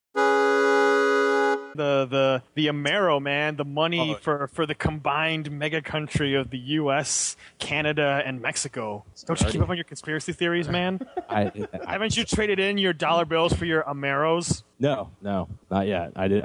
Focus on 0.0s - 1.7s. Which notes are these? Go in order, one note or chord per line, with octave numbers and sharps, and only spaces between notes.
C#4 G#4 B4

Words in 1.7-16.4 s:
The the the Amero, man, the money Oh. for for the combined mega country of the U.S., Canada, and Mexico. Don't you keep up on your conspiracy theories, man? I, I, Haven't you traded in your dollar bills for your Ameros? no, no, not yet. I didn't.